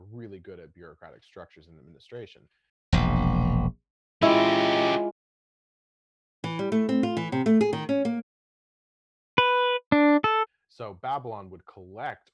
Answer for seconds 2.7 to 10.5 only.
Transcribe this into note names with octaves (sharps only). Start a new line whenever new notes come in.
E1 A#1
G#3 C#4 E4 F4 G4
E3
G3
A3
C4
F4
E3
C3
A3
G#4
D#3
C#4
A#3
B4
D4
A4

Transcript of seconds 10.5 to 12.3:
So Babylon would collect